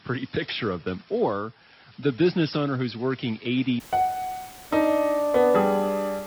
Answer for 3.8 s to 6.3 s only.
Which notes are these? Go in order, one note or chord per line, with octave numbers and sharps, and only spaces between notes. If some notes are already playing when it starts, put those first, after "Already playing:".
F#5
D4 D#4
B3
G3 G#4